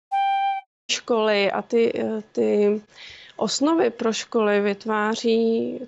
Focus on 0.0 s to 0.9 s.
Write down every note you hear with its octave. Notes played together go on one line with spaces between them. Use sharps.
G5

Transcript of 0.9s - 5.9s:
školy a ty, uh, ty osnovy pro školy vytváří